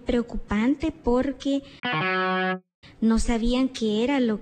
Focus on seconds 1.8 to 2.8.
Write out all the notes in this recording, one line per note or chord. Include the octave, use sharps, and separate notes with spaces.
B3
D#3
F#3